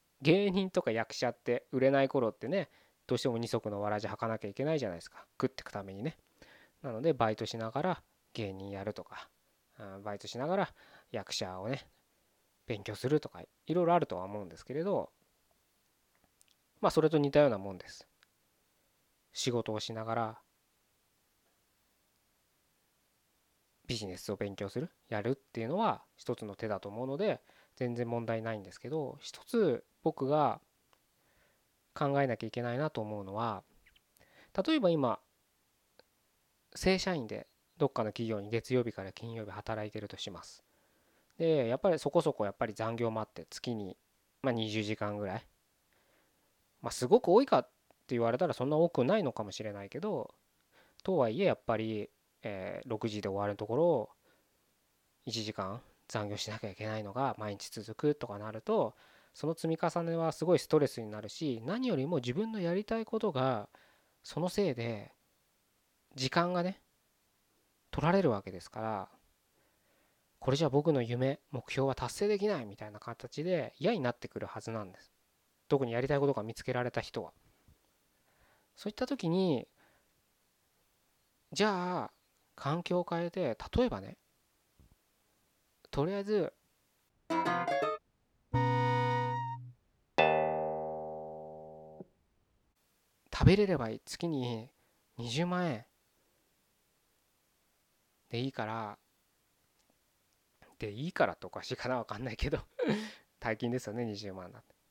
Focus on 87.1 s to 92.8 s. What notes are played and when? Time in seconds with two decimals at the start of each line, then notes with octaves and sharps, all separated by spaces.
87.30 F2 C4 E4
87.45 C3 F3 B3 F4
87.67 C#5 F5
87.82 A4 D#5
88.54 B2 B3 C#4 A#5
90.18 D#2 B4 E5 A5